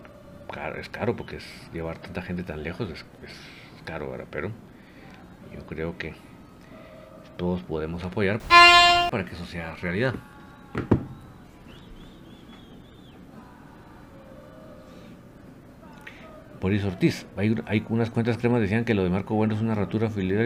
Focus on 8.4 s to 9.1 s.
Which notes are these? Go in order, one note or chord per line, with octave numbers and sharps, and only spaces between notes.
F4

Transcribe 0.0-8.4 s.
es caro porque es llevar tanta gente tan lejos es, caro ahora pero yo creo que todos podemos apoyar